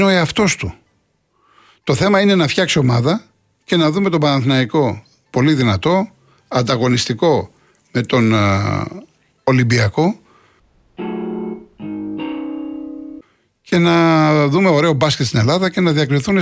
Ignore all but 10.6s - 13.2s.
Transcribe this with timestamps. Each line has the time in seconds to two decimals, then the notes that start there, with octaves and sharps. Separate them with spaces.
10.99 F#3 A3 F4 F#4 G#4 A4
11.80 G#2 D#3
12.18 C#4 D#4 B4 C#5 A#5